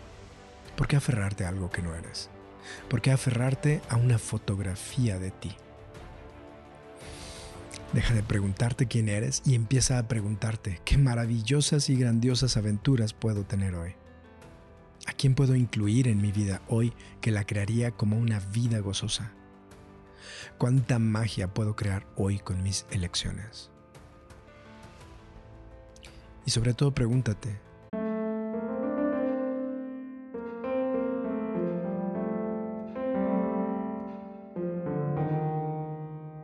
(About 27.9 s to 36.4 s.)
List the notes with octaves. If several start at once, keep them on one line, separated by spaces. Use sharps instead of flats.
A3
A#3
C4
D4
D4
C4
A#3
C4
A#3
A3
F3
G3
A3
C4
G3
A3
G3
F3
D3
D#3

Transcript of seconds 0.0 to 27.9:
¿Por qué aferrarte a algo que no eres? ¿Por qué aferrarte a una fotografía de ti? Deja de preguntarte quién eres y empieza a preguntarte qué maravillosas y grandiosas aventuras puedo tener hoy. ¿A quién puedo incluir en mi vida hoy que la crearía como una vida gozosa? ¿Cuánta magia puedo crear hoy con mis elecciones? Y sobre todo pregúntate,